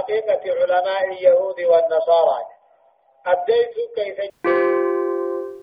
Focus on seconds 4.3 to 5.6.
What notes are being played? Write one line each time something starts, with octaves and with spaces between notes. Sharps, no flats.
F4 G4 C5